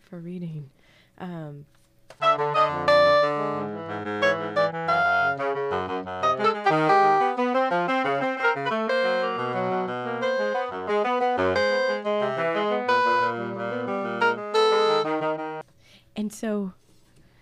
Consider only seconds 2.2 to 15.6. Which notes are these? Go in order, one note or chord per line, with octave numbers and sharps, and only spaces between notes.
D3 E5
D3
D3 D#5
F2
D3 D5
D3
D3
G#3
G#2
E3
G#2
G#2
E3 C#5
G#2
E3 D5
E3
F#2 F5
F#2
C#3
C#3
C#3
F#2
F#2
F#2
C3 D#5
G#3
A4
G#3
G4
D#3
G#3 G4
D#3
B3
B3
C4
F3
C4
C#3
C4
C4
A#4
C#3
B4
A3
A#3 C5
F#3
A#3
B2
F#3
B2
B2
A#3
B3 C5
G#3
B3
F#2
G#3
B3
B3
F#2
G#3 C5
B3
G#3
G#3
C3
E3
G#3
B3
A#2 B4
A#2
A#2
G3
A#2
B3
G3
A#2
G#3 A#4
G#3
B3 A4
G#3
D#3
D#3
D#3
D#3